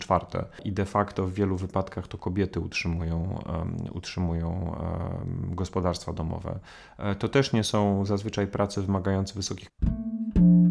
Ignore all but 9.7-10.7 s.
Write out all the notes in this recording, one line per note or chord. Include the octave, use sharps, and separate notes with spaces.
A3 A#3
F3 D4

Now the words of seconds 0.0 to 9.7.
czwarte i de facto w wielu wypadkach to kobiety utrzymują, um, utrzymują um, gospodarstwa domowe. E, to też nie są zazwyczaj prace wymagające wysokich